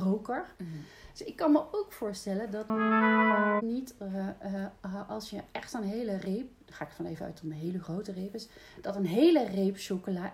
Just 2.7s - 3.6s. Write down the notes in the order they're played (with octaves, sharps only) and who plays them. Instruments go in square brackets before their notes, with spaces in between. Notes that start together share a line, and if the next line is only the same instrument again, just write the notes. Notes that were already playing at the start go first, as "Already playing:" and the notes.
Already playing: [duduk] A3
[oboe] G#4
A4
B4
B4
[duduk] G#3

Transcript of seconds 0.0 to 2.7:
roker. Mm -hmm. Dus ik kan me ook voorstellen dat